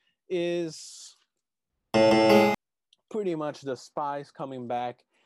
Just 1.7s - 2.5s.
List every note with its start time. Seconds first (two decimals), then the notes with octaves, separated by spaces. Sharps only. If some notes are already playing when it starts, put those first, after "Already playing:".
1.94 A2
2.11 A2
2.30 G#3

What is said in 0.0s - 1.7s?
is